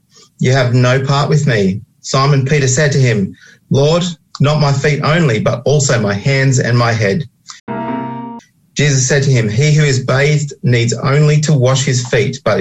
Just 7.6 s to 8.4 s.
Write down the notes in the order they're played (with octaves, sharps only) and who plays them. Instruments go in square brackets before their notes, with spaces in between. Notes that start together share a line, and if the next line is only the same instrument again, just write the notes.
[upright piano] C2 [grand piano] A#3
[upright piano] C3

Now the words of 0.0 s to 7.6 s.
you have no part with me. Simon Peter said to him, Lord, not my feet only, but also my hands and my head.